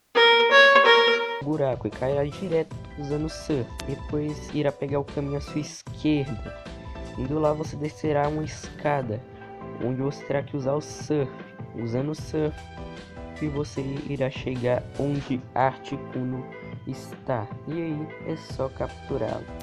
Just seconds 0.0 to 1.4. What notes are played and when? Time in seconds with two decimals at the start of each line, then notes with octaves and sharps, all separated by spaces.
0.15 A#4
0.51 C#5
0.86 A#4